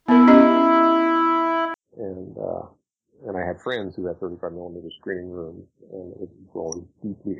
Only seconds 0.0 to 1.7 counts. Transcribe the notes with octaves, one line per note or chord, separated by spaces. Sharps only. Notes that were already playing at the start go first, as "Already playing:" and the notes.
B3 E4 A#4
C#4 G4 D#5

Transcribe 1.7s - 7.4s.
And, uh, and I had friends who had 35 millimeter screening rooms, and it was always deeply